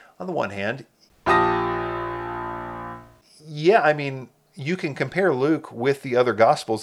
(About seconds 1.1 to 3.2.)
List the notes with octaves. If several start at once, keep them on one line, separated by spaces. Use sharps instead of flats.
A#1 F4 G4 A5 D#6 A#6